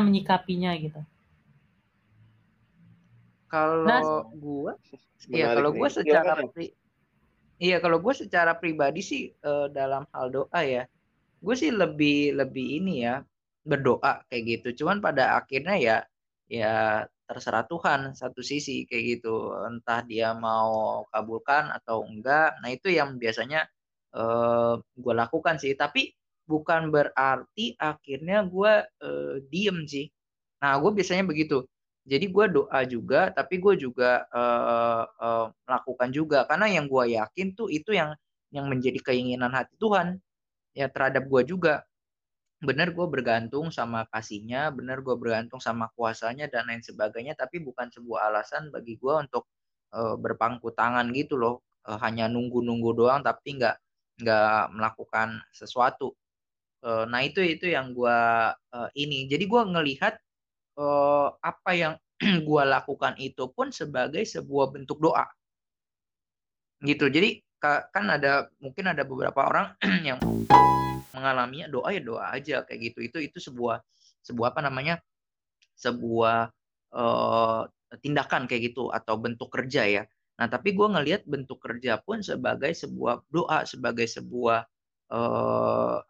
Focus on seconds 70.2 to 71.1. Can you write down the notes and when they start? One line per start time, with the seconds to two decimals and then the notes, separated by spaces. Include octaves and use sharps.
70.21 A1
70.50 C2 G#5 B5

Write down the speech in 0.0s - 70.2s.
menyikapinya gitu? Kalau gua, iya Menarik kalau gua secara Silakan. pri- iya kalau gua secara pribadi sih eh, dalam hal doa ya, gue sih lebih lebih ini ya berdoa kayak gitu. Cuman pada akhirnya ya ya terserah Tuhan satu sisi kayak gitu. Entah dia mau kabulkan atau enggak. Nah itu yang biasanya eh gue lakukan sih. Tapi bukan berarti akhirnya gue eh, diem sih. Nah gue biasanya begitu. Jadi gue doa juga, tapi gue juga eh, eh, melakukan juga karena yang gue yakin tuh itu yang yang menjadi keinginan hati Tuhan ya terhadap gue juga. Bener gue bergantung sama kasihnya, bener gue bergantung sama kuasanya dan lain sebagainya, tapi bukan sebuah alasan bagi gue untuk eh, berpangku tangan gitu loh, Eh, hanya nunggu-nunggu doang tapi nggak nggak melakukan sesuatu. Eh, nah itu itu yang gue ini. Jadi gue ngelihat eh, apa yang gue lakukan itu pun sebagai sebuah bentuk doa. Gitu. Jadi ka- kan ada mungkin ada beberapa orang yang